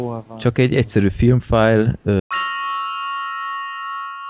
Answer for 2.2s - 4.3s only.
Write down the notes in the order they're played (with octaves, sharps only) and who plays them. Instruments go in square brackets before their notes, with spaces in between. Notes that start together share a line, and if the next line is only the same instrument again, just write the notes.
[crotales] C#6 E6 F6 A#6 F7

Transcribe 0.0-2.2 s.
Jól van. Csak egy egyszerű filmfile,